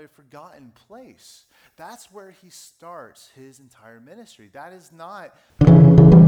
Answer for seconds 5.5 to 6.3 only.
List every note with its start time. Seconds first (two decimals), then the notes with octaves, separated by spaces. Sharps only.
5.61 D3
5.67 C#3 E3
5.98 C#3 E3
6.12 E3 G3